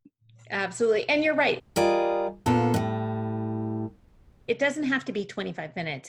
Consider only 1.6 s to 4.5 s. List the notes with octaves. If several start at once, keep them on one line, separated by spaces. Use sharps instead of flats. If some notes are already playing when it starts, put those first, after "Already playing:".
G3 F4 G#4 A#4 D5 D#5
A#2 D3 B3 F4 A4
A2 G3